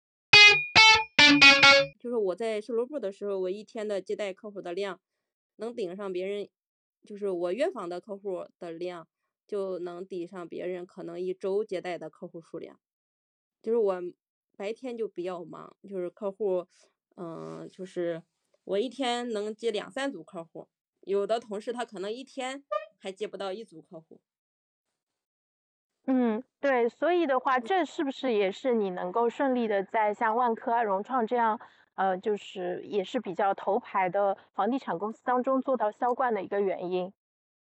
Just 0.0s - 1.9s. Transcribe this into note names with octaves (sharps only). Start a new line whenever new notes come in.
G#4
A4
D4
C#4
C#4